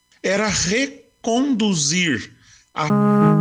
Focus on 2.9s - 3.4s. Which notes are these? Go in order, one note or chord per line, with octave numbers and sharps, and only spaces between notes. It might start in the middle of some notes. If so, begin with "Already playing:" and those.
Already playing: C#3 G#3
D#3